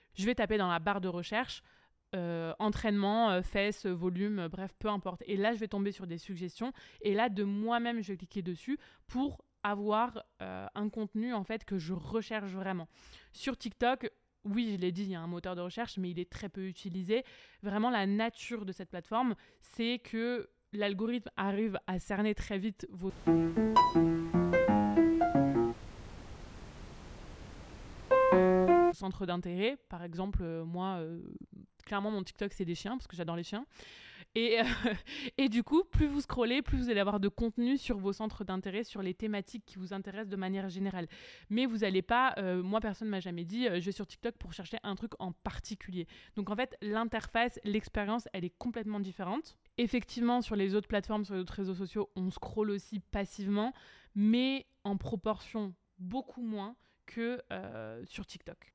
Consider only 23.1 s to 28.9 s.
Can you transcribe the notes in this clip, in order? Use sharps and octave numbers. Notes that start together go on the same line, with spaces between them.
E3
A3
B5
E3
F2
C5
G#2
E4
F5
C#3
A#2
C5
F#3
F4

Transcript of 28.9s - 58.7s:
centres d'intérêt. Par exemple, euh, moi, euh, clairement, mon TikTok, c'est des chiens, parce que j'adore les chiens. Et, euh, et du coup, plus vous scrollez, plus vous allez avoir de contenu sur vos centres d'intérêt, sur les thématiques qui vous intéressent de manière générale. Mais vous n'allez pas, moi, personne ne m'a jamais dit, je vais sur TikTok pour chercher un truc en particulier. Donc, en fait, l'interface, l'expérience, elle est complètement différente. Effectivement, sur les autres plateformes, sur les autres réseaux sociaux, on scrolle aussi passivement, mais en proportion beaucoup moins que euh, sur TikTok.